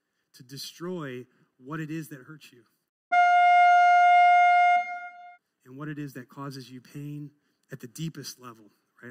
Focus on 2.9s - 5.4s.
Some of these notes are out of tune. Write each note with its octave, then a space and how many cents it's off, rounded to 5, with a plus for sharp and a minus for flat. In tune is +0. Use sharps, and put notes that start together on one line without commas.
F5 +25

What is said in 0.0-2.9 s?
to destroy what it is that hurts you